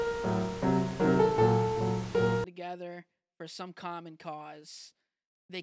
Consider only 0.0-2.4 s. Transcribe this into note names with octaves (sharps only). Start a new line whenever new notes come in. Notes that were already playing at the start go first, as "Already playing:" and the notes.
Already playing: A#4
A2 F#3
C3 F#3
C3 D#3 F#3 A#4
A4
A#2 F#3 A4
A#2 F#3
A#2 F#3 A#4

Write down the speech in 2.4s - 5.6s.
together for some common cause. They